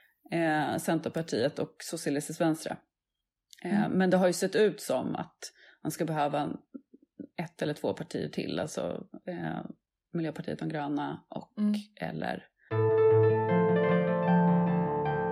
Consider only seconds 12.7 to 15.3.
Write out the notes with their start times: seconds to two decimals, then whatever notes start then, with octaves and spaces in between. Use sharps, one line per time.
12.71 A2 A4
12.91 A2
12.98 A4
13.10 A2
13.23 A4
13.29 A3
13.49 F3 C5
13.68 F3
13.76 D5
13.83 C5
13.88 F3 D5
14.07 A3
14.22 F3 G5 A5
14.47 D2
14.66 D2 A5
14.86 F3
15.05 D2 G5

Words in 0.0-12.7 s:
eh, Centerpartiet och Socialistisk Vänstre. Eh, Mm. Men det har ju sett ut som att man ska behöva en- ett eller två partier till, alltså eh, Miljöpartiet de gröna och Mm. eller